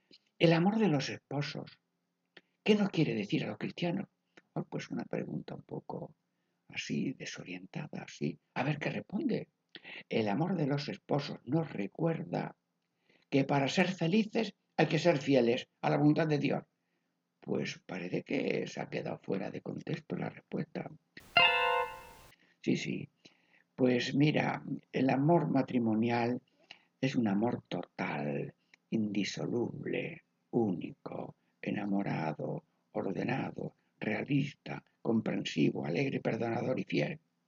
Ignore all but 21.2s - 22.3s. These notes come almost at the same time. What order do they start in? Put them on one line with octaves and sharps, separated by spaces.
F5 C5 A#5 A5 B4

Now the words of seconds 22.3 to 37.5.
Sí, sí. Pues mira, el amor matrimonial es un amor total, indisoluble, único, enamorado, ordenado, realista, comprensivo, alegre, perdonador y fiel.